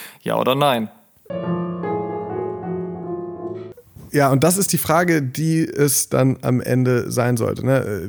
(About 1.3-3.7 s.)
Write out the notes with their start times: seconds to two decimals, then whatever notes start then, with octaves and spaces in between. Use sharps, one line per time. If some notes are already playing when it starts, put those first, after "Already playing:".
Already playing: A2 F3 C#5 D5
1.43 F3
1.83 A2 G#4
2.09 G#4
2.23 A2
2.30 F#4
2.36 G#4
2.63 F3 F#4
2.95 F#4
3.03 F3 F4
3.36 F4
3.42 A2 F#4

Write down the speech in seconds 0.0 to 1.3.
Ja oder nein?